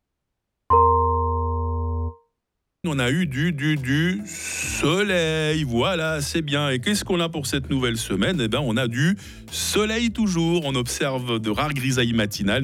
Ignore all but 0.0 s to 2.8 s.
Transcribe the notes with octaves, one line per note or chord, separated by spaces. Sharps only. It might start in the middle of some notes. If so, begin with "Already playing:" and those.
E2 A#4 A#5 C6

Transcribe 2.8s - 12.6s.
On a eu du, du, du soleil. Voilà, c'est bien. Et qu'est-ce qu'on a pour cette nouvelle semaine? Eh bien, on a du soleil toujours. On observe de rares grisailles matinales.